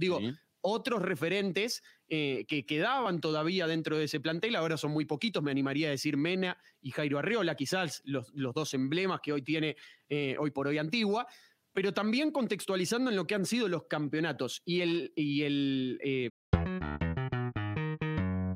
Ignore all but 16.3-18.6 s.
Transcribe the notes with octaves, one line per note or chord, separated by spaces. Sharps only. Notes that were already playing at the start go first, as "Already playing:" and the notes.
E2
F#3
D2
E2
C3
B2
G#2
D#3
D#3
F#2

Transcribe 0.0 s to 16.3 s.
Digo, Sí. Otros referentes eh, que quedaban todavía dentro de ese plantel, ahora son muy poquitos, me animaría a decir Mena y Jairo Arriola, quizás los, los dos emblemas que hoy tiene eh, hoy por hoy Antigua, pero también contextualizando en lo que han sido los campeonatos y el, y el eh,